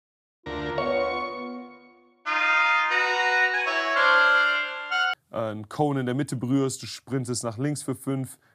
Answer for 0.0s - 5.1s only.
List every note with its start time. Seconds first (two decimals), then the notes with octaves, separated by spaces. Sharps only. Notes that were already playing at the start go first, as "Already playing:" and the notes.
0.46 D2 F4 A#4
0.78 B3 C#5 C#6
2.26 D#4 F4
2.91 F#4 B4 A#5
3.53 G#5
3.66 E4 C#5
3.96 D4 C5 F6
4.91 F#5 F6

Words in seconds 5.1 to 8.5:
äh, einen Cone in der Mitte berührst, du sprintest nach links für 5,